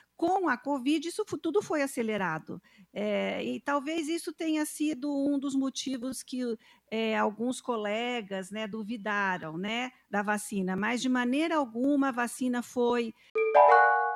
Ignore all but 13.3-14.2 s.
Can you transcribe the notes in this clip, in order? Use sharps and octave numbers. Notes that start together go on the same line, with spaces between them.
A4 D7
D5 E5 F#5 G#5 A5 B5
A#4 F5 F#5 G#5 C#6 F#6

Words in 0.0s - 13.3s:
com a Covid, isso tudo foi acelerado. É, e talvez isso tenha sido um dos motivos que é, alguns colegas né, duvidaram né, da vacina, mas de maneira alguma a vacina foi